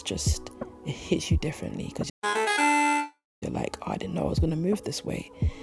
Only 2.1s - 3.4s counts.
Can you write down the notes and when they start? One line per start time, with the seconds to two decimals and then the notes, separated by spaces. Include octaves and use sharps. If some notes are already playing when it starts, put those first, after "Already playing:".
2.23 G#3
2.35 A3
2.46 G#4
2.58 D4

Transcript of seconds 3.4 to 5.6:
you're like oh, i didn't know i was going to move this way